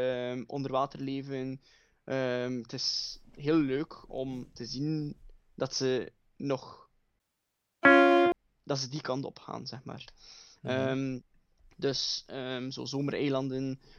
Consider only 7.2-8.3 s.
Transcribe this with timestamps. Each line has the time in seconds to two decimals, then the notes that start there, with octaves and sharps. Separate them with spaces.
7.85 C#4 F4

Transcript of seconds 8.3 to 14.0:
dat ze die kant op gaan, zeg maar. Mhm. Um, dus um, zo zomereilanden,